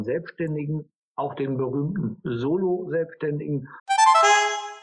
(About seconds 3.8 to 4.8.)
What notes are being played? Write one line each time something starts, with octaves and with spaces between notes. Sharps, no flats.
G5
A5
C6
E5
G#4